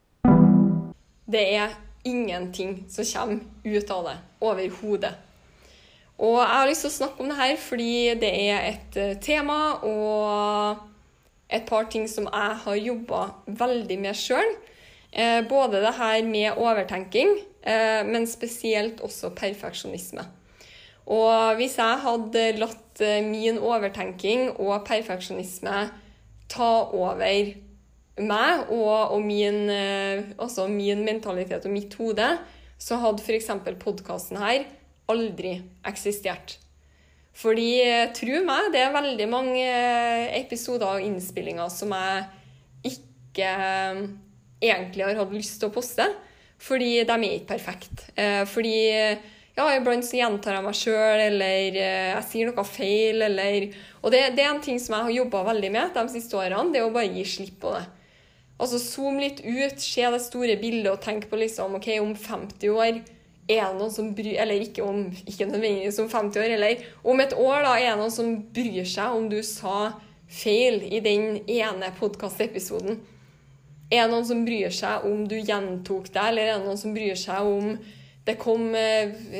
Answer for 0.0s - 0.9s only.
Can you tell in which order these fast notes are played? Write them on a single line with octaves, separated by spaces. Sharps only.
B3 G3 E3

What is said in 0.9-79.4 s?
Det er ingenting som kommer ut av det overhodet. Og jeg har lyst til å snakke om det her fordi det er et eh, tema og et par ting som jeg har jobba veldig med sjøl. Eh, både det her med overtenking, eh, men spesielt også perfeksjonisme. Og hvis jeg hadde latt min overtenking og perfeksjonisme ta over meg og, og min, altså min mentalitet og mitt hode, så hadde f.eks. podkasten her aldri eksistert. Fordi, eh, tro meg, det er veldig mange eh, episoder og innspillinger som jeg ikke eh, egentlig har hatt lyst til å poste. Fordi de er ikke perfekte. Fordi ja, iblant så gjentar jeg meg sjøl, eller jeg sier noe feil, eller Og det, det er en ting som jeg har jobba veldig med de siste årene, det er å bare gi slipp på det. Altså Zoom litt ut, se det store bildet og tenk på liksom, ok, om 50 år er det noen som bryr Eller ikke, om, ikke nødvendigvis om 50 år, eller om et år, da, er det noen som bryr seg om du sa feil i den ene podkastepisoden? Er det noen som bryr seg om du gjentok det, eller er det noen som bryr seg om det kom eh,